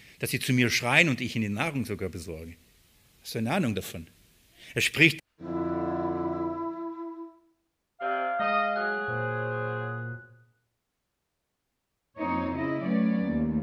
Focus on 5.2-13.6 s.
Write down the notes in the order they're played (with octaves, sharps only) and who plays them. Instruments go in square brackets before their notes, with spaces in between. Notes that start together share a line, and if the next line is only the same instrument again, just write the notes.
[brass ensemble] F2 D3 [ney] E4
[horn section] C3 D5 [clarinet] F5
[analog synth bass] G#3 [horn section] D#5
[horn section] F#3 G#4 [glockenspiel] F#6
[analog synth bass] A#2 [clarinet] C5
[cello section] F2 A#3 C4 D#4 C#5
C#3 E4 D#5
F#3 A3 B3 C#4 C#5 D5
D#2 A3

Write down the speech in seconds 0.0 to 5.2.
Dass sie zu mir schreien und ich ihnen Nahrung sogar besorge. Hast du eine Ahnung davon? Er spricht